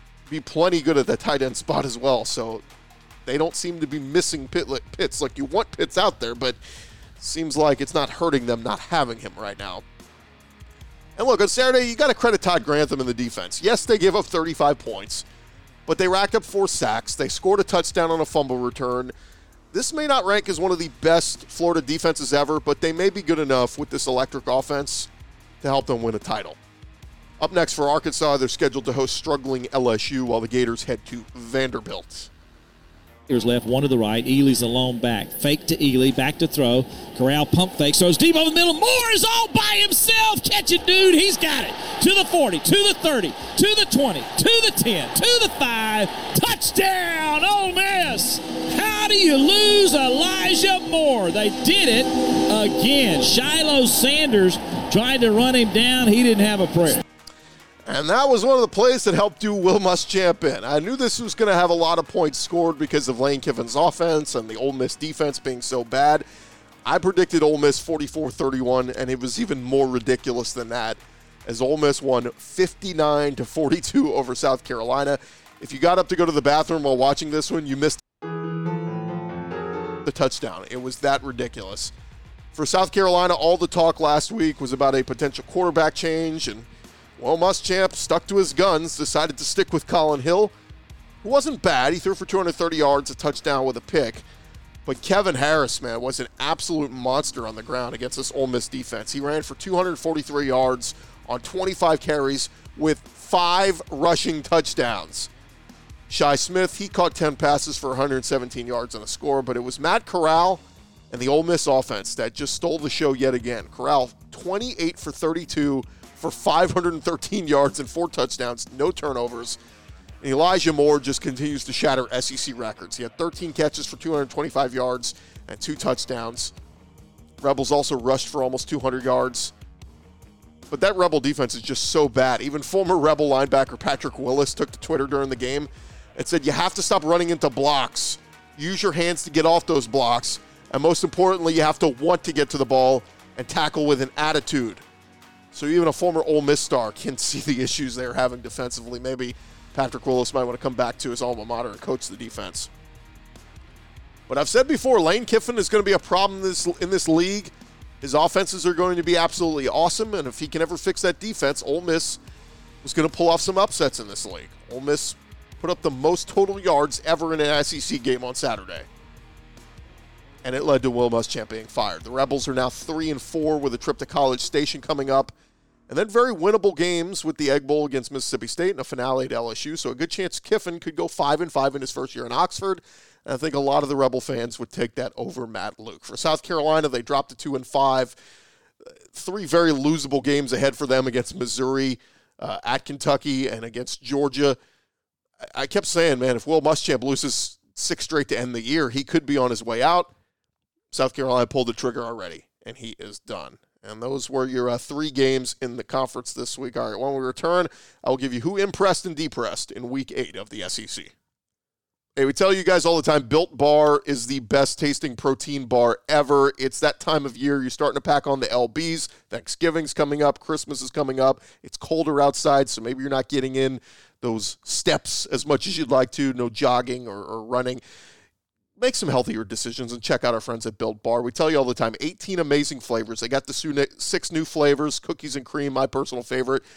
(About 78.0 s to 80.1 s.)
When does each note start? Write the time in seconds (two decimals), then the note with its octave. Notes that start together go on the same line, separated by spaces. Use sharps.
78.22 E3 G#4
78.44 E3
78.65 F3 A4
78.87 A2
79.08 F3
79.29 F2
79.51 F#3 G#4 A#4
79.73 D#3 A4
79.84 A4